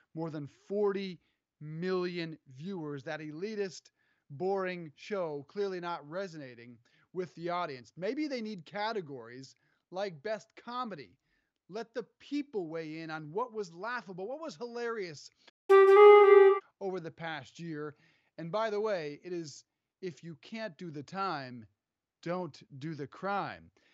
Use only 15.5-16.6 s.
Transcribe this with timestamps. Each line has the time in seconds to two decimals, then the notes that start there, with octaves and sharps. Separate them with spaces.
15.69 G4
15.87 G4
15.96 G#4
16.24 G4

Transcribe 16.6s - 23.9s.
over the past year. And by the way, it is if you can't do the time, don't do the crime.